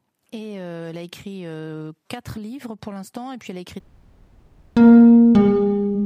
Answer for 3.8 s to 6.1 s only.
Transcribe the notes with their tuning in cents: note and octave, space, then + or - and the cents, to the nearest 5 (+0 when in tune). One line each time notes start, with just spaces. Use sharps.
A#3 +5
G#3 -45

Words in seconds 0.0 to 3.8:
Et euh, elle a écrit euh, quatre livres pour l'instant, et puis elle a écrit